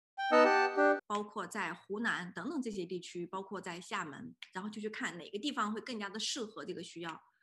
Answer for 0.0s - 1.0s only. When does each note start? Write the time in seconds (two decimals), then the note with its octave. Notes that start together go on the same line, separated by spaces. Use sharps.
0.18 G5
0.32 B3 D#4 D#5 F#5 A5 E6
0.45 G4 F#5 A5
0.77 D4 G4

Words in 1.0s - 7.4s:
包括在湖南等等这些地区，包括在厦门，然后就去看哪个地方会更加的适合这个需要，